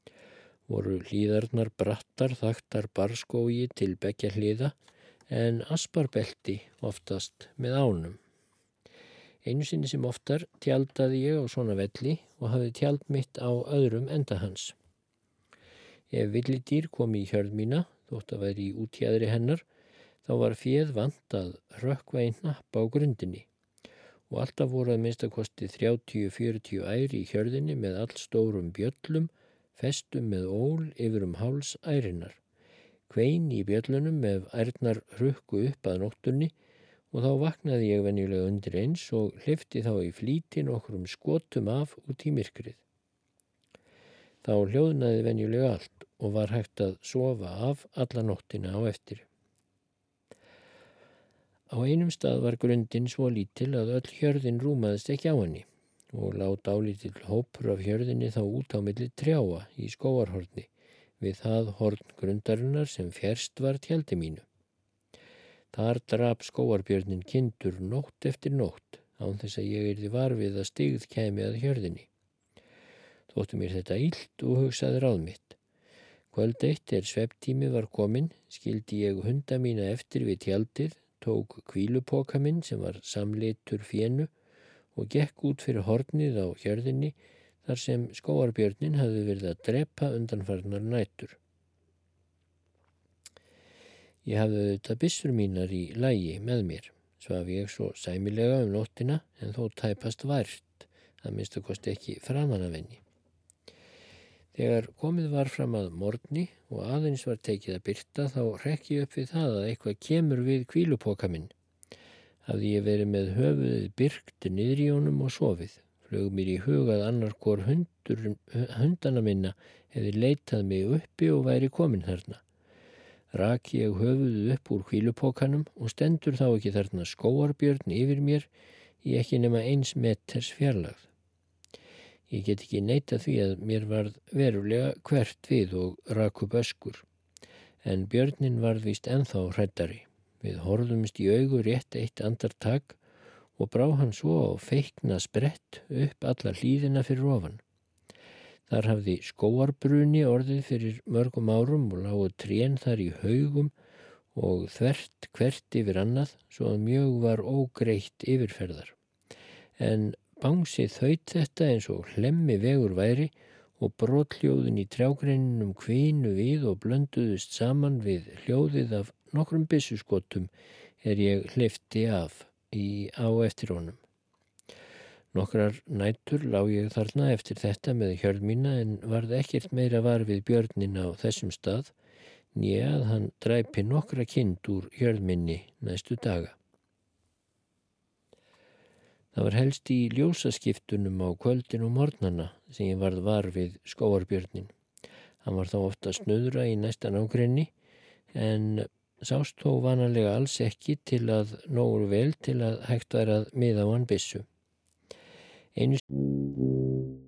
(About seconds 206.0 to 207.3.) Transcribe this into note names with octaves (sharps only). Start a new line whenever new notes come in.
C#2
C2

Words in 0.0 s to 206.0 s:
Voru hlýðarnar brattar þaktar barskói til begja hlýða en asparbelti oftast með ánum. Einu sinni sem oftar tjaldaði ég á svona velli og hafði tjald mitt á öðrum enda hans. Ef villidýr kom í hjörð mína, þótt að væri í útjæðri hennar, þá var fjöð vant að rökkva einn napp á grundinni og alltaf voru að minnstakosti 30-40 æri í hjörðinni með allstórum bjöllum, festum með ól yfir um háls ærinar. Kvein í bjöllunum ef ærnar rukku upp að nóttunni og þá vaknaði ég venjulega undir eins og hlifti þá í flítin okkur um skotum af út í myrkrið. Þá hljóðnaði venjulega allt og var hægt að sofa af alla nóttina á eftir. Á einum stað var grundin svo lítil að öll hjörðin rúmaðist ekki á henni og láta álítill hópur af hjörðinni þá út á milli trjáa í skóarhorni við það horn grundarinnar sem fjerst var tjaldi mínu. Þar drap skóarbjörnin kindur nótt eftir nótt án þess að ég erði varfið að stigð kemi að hjörðinni. Þóttu mér þetta ílt og hugsaði ráð mitt. Kvöld eitt er svepptími var komin, skildi ég hunda mína eftir við tjaldið tók kvílupoka minn sem var samlitur fjennu og gekk út fyrir hornið á hjörðinni þar sem skóarbjörnin hafði verið að drepa undanfarnar nætur. Ég hafði auðvitað bissur mínar í lægi með mér, svaf ég svo sæmilega um nóttina en þó tæpast vært, það minnstu kosti ekki framannavenni. Þegar komið var fram að morgni og aðeins var tekið að byrta þá rekki upp við það að eitthvað kemur við kvílupoka minn. Hafði ég verið með höfuðið byrkt niður í honum og sofið. Flög mér í hugað annar hvort hundur, hundana minna hefði leitað mig uppi og væri komin þarna. Raki ég höfuðið upp úr kvílupokanum og stendur þá ekki þarna skóarbjörn yfir mér í ekki nema eins meters fjarlagð. Ég get ekki neyta því að mér varð verulega hvert við og raku böskur. En björnin varð vist enþá hrættari. Við horfumst í augu rétt eitt andartak og brá hann svo á feikna sprett upp alla hlýðina fyrir ofan. Þar hafði skóarbruni orðið fyrir mörgum árum og lágu trén þar í haugum og þvert hvert yfir annað svo að mjög var ógreitt yfirferðar. En Bangsi þaut þetta eins og hlemmi vegur væri og brotljóðin í trjágreininum kvínu við og blönduðust saman við hljóðið af nokkrum bissuskotum er ég hlifti af í á eftir honum. Nokkrar nættur lág ég þarna eftir þetta með hjörð mína en varð ekkert meira var við björnin á þessum stað nýja að hann dræpi nokkra kind úr hjörðminni næstu daga. Það var helst í ljósaskiptunum á kvöldin og mornana sem ég varð var við skóarbjörnin. Hann var þá ofta snöðra í næstan ágrenni en sást þó vanalega alls ekki til að nógur vel til að hægt væri að miða á hann bissu. Einu